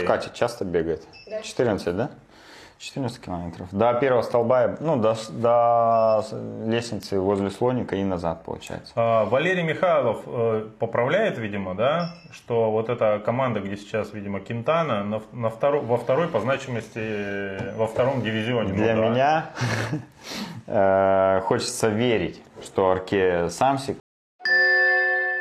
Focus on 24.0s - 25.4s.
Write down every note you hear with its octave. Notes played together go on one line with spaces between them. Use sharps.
F#4 C5 A6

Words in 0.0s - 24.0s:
Катя часто бегает. Да. 14, да? 14 километров. До первого столба, ну, до, до лестницы возле слоника и назад, получается. А, Валерий Михайлов э, поправляет, видимо, да, что вот эта команда, где сейчас, видимо, Кентана, на, на второ- во второй по значимости, э, во втором дивизионе. Ну Для да. меня э, хочется верить, что Арке Самсик